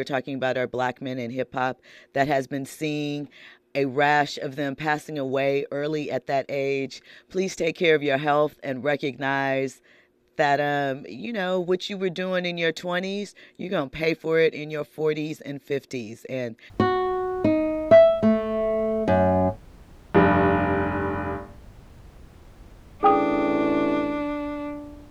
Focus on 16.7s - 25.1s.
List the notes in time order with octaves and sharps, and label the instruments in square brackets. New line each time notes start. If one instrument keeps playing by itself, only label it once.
[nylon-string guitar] F#4
D#4
E5
A3
F#2
[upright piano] F1 G2
[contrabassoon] A1 [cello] D4 [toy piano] G#4 G5 D#6